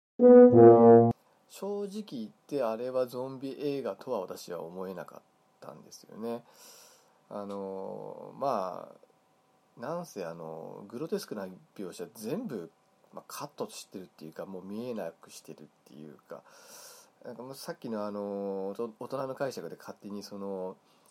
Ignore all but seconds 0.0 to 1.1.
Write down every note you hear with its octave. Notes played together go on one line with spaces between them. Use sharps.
B3
A#2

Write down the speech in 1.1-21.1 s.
正直言ってあれはゾンビ映画とは私は思えなかったんですよね。あのまあなんせあのグロテスクな描写全部、まあ、カットしてるっていうかもう見えなくしてるっていうかなんかもうさっきのあの大人の解釈で勝手にその、